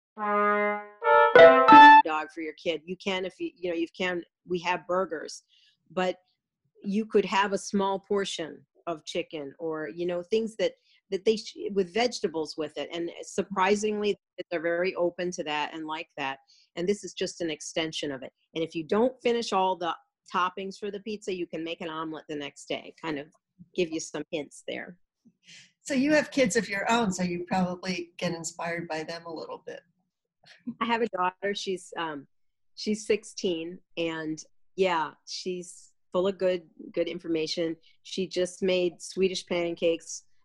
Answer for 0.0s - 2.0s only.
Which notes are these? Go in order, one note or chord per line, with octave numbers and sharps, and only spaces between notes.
G#3
A4 A#4 D5
C4 B4 E5
D4 A5 E6